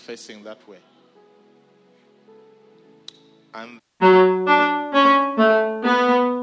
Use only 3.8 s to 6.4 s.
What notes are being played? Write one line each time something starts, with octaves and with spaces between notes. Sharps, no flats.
F#3
D4
C#4
A3
B3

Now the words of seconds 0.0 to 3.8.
facing that way. And